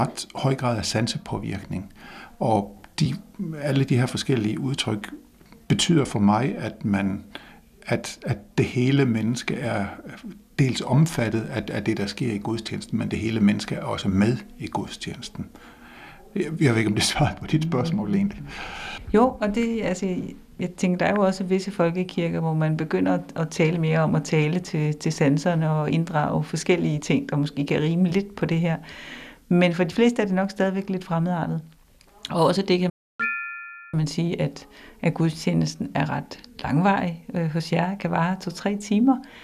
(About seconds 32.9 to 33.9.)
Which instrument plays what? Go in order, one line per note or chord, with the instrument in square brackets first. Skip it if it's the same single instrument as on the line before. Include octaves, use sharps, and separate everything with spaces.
[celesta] F6 A6 D7 D#7